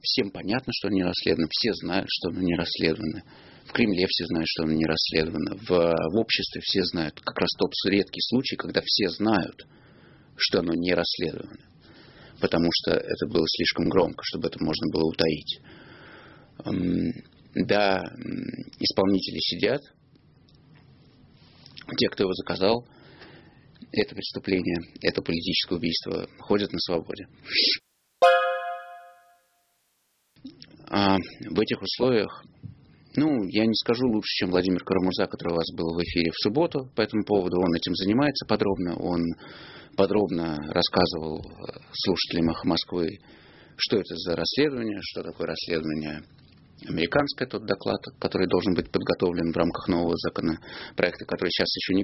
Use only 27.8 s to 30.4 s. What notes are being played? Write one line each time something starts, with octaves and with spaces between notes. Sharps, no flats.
C5 F5 D#6 F#6 G#6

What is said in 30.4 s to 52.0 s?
А в этих условиях, ну, я не скажу лучше, чем Владимир Карамурза, который у вас был в эфире в субботу по этому поводу. Он этим занимается подробно. Он подробно рассказывал э, слушателям «Эхо Москвы», что это за расследование, что такое расследование американское, тот доклад, который должен быть подготовлен в рамках нового законопроекта, который сейчас еще не